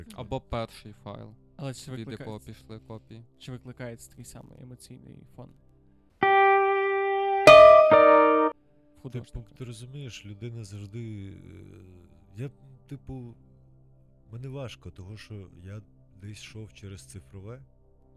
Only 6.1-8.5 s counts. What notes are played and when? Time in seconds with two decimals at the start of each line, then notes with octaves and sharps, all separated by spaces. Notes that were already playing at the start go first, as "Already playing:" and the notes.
6.23 G4
7.47 D#5 E5 D6
7.92 D#4 A#4 D5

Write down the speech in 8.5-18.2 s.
художника? ти розумієш, людина завжди. е, Я, типу, мене важко, того що я десь йшов через цифрове